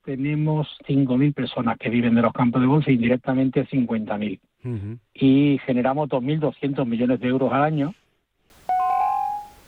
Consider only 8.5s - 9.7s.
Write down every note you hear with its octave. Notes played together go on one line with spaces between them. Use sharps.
F#5
C6
G5
G#5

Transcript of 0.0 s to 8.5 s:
tenemos 5.000 personas que viven de los campos de golf e indirectamente 50.000. Y generamos 2.200 millones de euros al año.